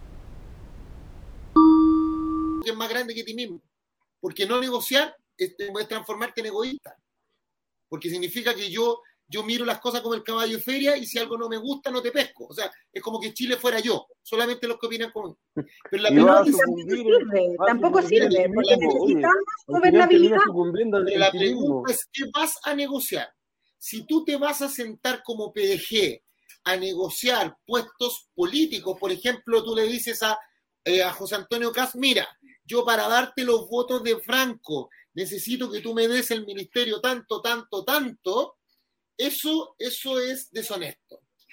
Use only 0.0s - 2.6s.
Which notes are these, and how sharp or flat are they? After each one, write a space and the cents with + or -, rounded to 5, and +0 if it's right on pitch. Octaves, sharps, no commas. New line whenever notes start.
D#4 +35 D6 +0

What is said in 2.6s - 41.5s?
que es más grande que ti mismo. Porque no negociar es, es transformarte en egoísta. Porque significa que yo, yo miro las cosas como el caballo de feria y si algo no me gusta, no te pesco. O sea, es como que Chile fuera yo, solamente los que opinan conmigo. Pero la tampoco sirve, tampoco sirve, porque necesitamos gobernabilidad. Pero la pregunta es, ¿qué vas a negociar? Si tú te vas a sentar como PDG a negociar puestos políticos, por ejemplo, tú le dices a, eh, a José Antonio Cas, mira, yo para darte los votos de Franco necesito que tú me des el ministerio tanto, tanto, tanto, eso, eso es deshonesto.